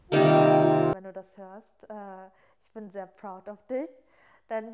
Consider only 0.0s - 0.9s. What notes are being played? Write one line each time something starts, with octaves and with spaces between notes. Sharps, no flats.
C3 D#3 G3 A#3 F4
F4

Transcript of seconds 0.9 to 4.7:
wenn du das hörst. Äh, ich bin sehr proud of dich, denn